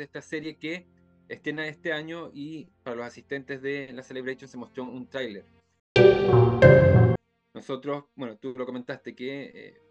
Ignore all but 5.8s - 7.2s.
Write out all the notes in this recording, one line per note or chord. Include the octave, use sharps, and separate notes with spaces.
B2 G3 G4
A#2 F#3
F#2 C#3 E3 G3 C5
A#2 F#3